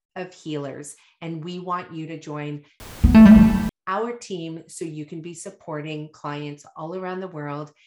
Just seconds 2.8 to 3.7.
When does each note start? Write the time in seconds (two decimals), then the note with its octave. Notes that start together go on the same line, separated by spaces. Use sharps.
3.04 B3
3.14 A3
3.25 G3
3.36 A3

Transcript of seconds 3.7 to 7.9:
our team so you can be supporting clients all around the world,